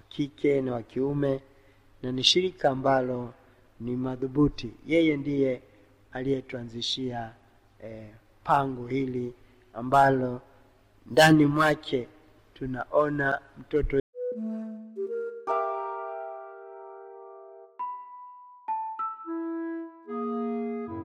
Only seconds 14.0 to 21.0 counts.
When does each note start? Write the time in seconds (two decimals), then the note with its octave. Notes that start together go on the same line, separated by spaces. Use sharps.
14.15 B4
14.34 A3
14.97 G4
15.08 A#4
15.47 G4 A#4 E5 F5
17.79 B5
18.68 A5
18.99 E6
19.26 E4
20.08 A#3 G#4
20.87 F#2 A2 C#3 E4